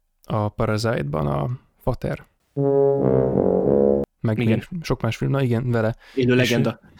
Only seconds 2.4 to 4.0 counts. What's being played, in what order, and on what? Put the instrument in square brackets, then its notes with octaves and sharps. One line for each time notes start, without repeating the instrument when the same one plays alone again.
[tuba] C#3
C2
F#1
C#2